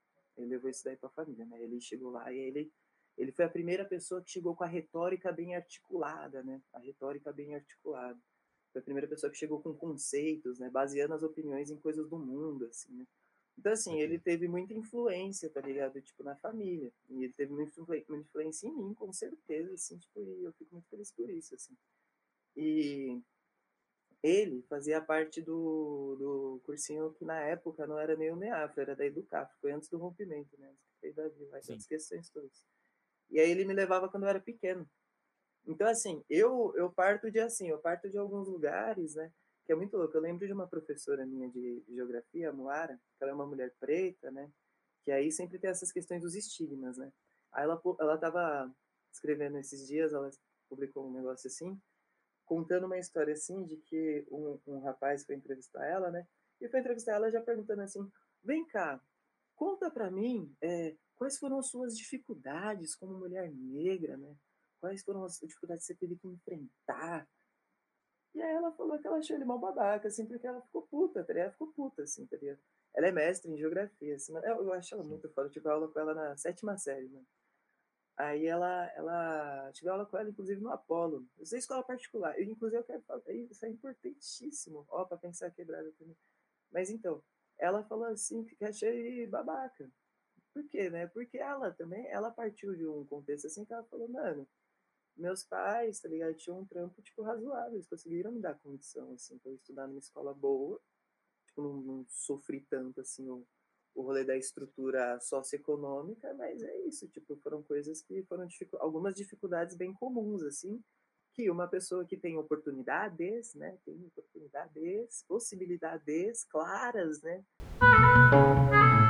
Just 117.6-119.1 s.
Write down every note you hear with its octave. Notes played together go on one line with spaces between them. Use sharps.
A2 B4
B2 A4
B4
B2
C#3
C#3
G#4
B2 A4
A2